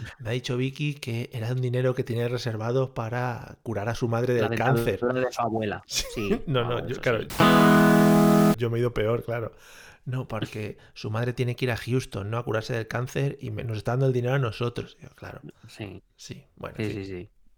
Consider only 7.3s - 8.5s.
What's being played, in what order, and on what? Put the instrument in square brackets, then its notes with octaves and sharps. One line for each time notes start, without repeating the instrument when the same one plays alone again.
[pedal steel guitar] E3 G#3 B3